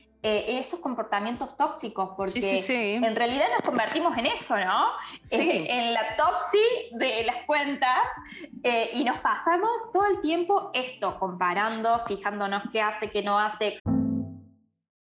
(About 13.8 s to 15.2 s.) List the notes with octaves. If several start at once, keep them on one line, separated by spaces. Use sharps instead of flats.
G2 E3 A3 C4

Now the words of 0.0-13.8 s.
eh, esos comportamientos tóxicos, porque en realidad nos convertimos en eso, ¿no? Eh, en la toxi de las cuentas eh, y nos pasamos todo el tiempo esto, comparando, fijándonos qué hace, qué no hace,